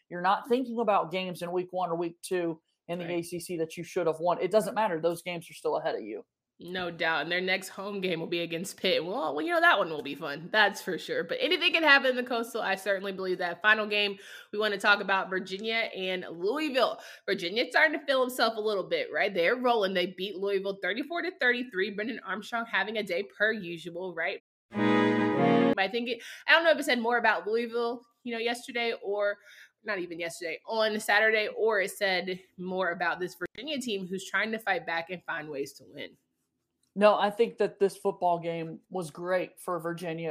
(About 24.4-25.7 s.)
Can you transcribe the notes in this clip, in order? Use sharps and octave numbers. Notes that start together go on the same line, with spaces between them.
A#2 G#3 D#4 G#4 B4
C#3 F3 A#3 C#4 F4